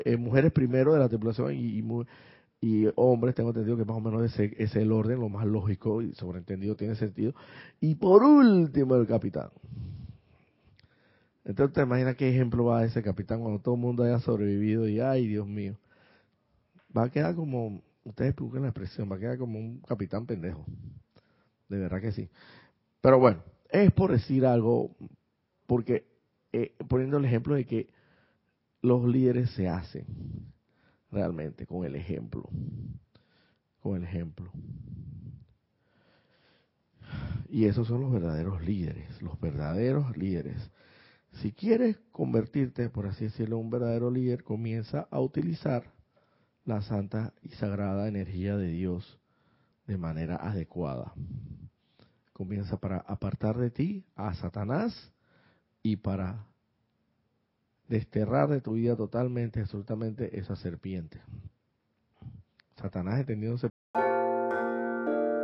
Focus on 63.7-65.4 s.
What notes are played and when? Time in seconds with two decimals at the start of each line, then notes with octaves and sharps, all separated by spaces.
63.95 A#2 G4 C5 F5 A5
64.51 A#2
65.07 D#4 A4 D5 F5